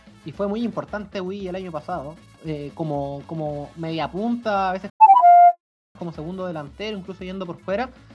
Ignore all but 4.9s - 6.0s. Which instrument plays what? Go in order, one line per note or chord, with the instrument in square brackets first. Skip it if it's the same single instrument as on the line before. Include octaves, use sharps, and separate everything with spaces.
[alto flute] A5
G5
B5
F5